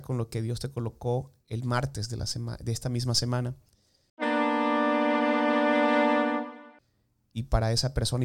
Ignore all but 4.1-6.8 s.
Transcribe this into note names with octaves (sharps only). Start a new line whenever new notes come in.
A#3 B3 D4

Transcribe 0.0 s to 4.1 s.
con lo que Dios te colocó el martes de, la de esta misma semana.